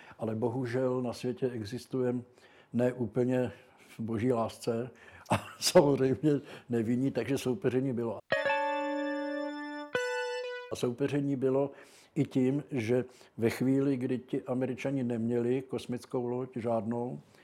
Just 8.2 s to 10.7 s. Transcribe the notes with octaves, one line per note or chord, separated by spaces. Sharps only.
D4 C#5 D#5 A6
C#5 D5 A5
B4 A5 F#6 E7
B4